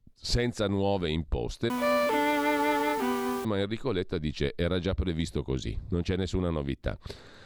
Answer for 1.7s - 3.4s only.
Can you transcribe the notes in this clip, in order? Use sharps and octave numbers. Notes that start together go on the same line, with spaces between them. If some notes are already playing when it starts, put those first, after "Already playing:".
Already playing: B3
D5
D4 A4
A4
B3 G4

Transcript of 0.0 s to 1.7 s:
senza nuove imposte,